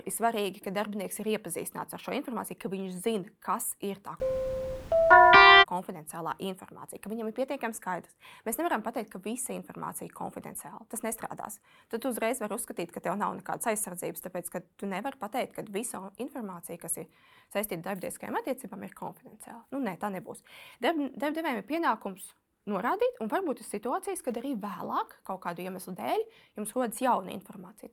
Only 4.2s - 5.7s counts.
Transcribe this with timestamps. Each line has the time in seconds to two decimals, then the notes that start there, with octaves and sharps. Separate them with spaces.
4.21 C5
4.92 E5
5.10 F4 B5 A6
5.34 G4 C6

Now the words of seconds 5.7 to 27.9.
konfidenciālā informācija, ka viņam ir pietiekami skaidrs. Mēs nevaram pateikt, ka visa informācija ir konfidenciāla. Tas nestrādās. Tad tu uzreiz vari uzskatīt, ka tev nav nekādas aizsardzības, tāpēc ka tu nevari pateikt, ka visa informācija, kas ir saistīta ar darbdieskajām attiecībām, ir konfidenciāla konfidenciāli. Nu, nē, tā nebūs. Darbdevējiem ir pienākums norādīt, un varbūt ir situācijas, kad arī vēlāk, kaut kādu iemeslu dēļ, jums rodas jauna informācija.